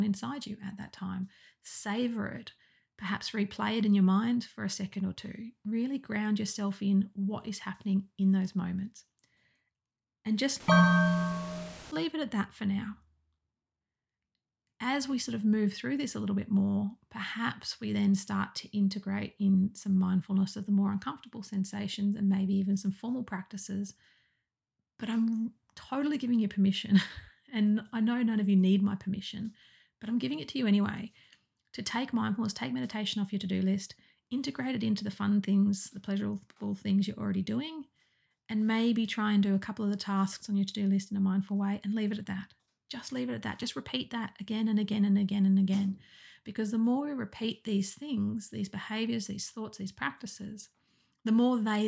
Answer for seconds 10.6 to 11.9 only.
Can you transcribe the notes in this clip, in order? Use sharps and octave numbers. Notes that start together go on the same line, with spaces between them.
F3 D#5 C#6 G6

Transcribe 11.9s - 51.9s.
leave it at that for now. As we sort of move through this a little bit more, perhaps we then start to integrate in some mindfulness of the more uncomfortable sensations and maybe even some formal practices. But I'm totally giving you permission. And I know none of you need my permission, but I'm giving it to you anyway to take mindfulness, take meditation off your to do list, integrate it into the fun things, the pleasurable things you're already doing, and maybe try and do a couple of the tasks on your to do list in a mindful way and leave it at that. Just leave it at that. Just repeat that again and again and again and again. Because the more we repeat these things, these behaviors, these thoughts, these practices, the more they